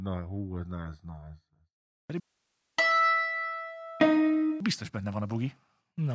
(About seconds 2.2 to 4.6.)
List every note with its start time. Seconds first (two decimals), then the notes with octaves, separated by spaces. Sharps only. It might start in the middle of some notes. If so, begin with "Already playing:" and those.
2.78 E5
4.01 D#4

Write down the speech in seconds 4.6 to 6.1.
biztos benne van a bugi. Na